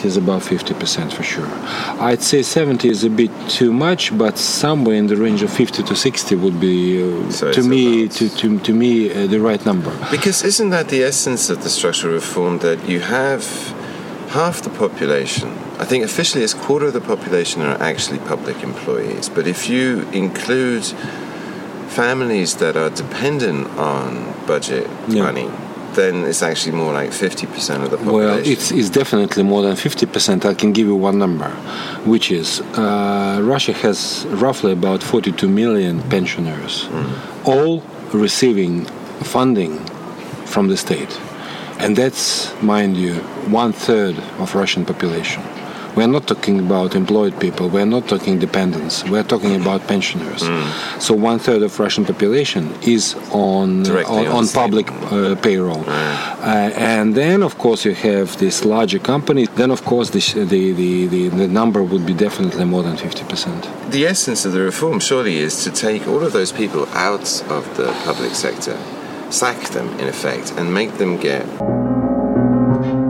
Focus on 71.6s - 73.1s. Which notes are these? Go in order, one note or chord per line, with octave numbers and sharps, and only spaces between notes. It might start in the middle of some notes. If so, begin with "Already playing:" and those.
Already playing: B1 G#3
B2
C4
B1
G#3
B2
C4
C3
C4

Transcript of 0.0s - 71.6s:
is about 50% for sure. I'd say 70 is a bit too much, but somewhere in the range of 50 to 60 would be, uh, so to, me, to, to, to me, uh, the right number. Because isn't that the essence of the structural reform that you have half the population, I think officially it's quarter of the population are actually public employees. But if you include families that are dependent on budget yeah. money, then it's actually more like 50% of the population. Well, it's, it's definitely more than 50%. I can give you one number, which is uh, Russia has roughly about 42 million pensioners, mm. all receiving funding from the state. And that's, mind you, one third of Russian population. We're not talking about employed people. We're not talking dependents. We're talking about pensioners. Mm. So one third of Russian population is on on, on, public uh, payroll, uh, and then of course you have this larger company. Then of course the, the, the, the number would be definitely more than fifty percent. The essence of the reform surely is to take all of those people out of the public sector, sack them in effect, and make them get